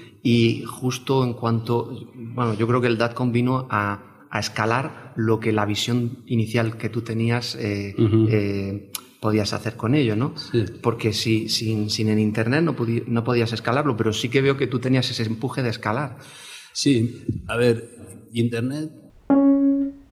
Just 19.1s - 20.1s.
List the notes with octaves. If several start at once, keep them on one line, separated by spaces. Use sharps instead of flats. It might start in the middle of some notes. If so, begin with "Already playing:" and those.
C#4